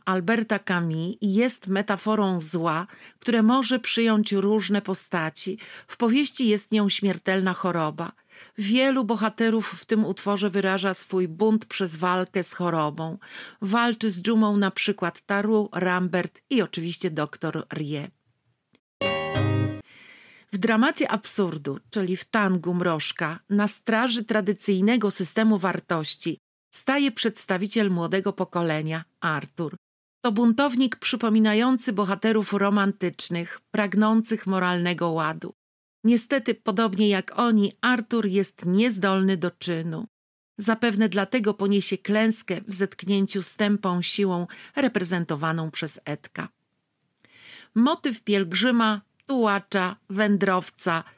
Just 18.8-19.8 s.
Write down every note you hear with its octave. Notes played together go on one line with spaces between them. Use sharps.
D#2 G4 C#5
G#2 C3 D#4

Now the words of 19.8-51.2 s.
W dramacie absurdu, czyli w tangu mrożka, na straży tradycyjnego systemu wartości, staje przedstawiciel młodego pokolenia, Artur. To buntownik przypominający bohaterów romantycznych, pragnących moralnego ładu. Niestety, podobnie jak oni, Artur jest niezdolny do czynu. Zapewne dlatego poniesie klęskę w zetknięciu z tępą siłą reprezentowaną przez Edka. Motyw pielgrzyma, tułacza, wędrowca,